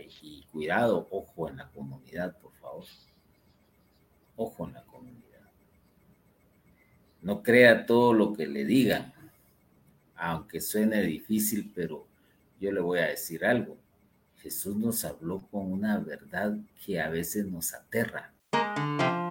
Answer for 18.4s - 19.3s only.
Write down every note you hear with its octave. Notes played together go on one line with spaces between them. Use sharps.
G#3 A#3
D3
C3 F3 C4